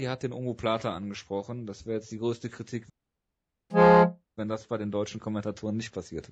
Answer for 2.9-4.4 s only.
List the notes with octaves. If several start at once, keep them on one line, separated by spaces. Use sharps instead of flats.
F3 G#3